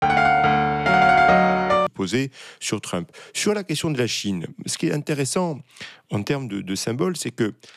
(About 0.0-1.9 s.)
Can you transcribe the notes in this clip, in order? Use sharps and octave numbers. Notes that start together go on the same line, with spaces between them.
D2 G5
F#5
F5
F#5
D2
F#3 F5
F#5
F5
F#5
F5
F#3 D#5
D5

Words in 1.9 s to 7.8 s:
poser sur Trump. Sur la question de la Chine, ce qui est intéressant en termes de, de symbole, c'est que